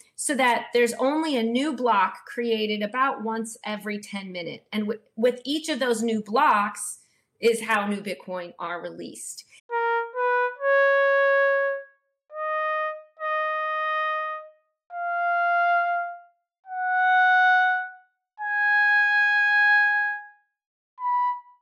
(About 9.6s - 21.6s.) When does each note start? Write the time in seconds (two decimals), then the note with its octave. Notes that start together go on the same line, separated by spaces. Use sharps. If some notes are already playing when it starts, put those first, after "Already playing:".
9.72 A#4
10.16 B4
10.58 C#5
12.32 D#5
13.20 D#5
14.93 F5
16.66 F#5
18.40 G#5
21.00 B5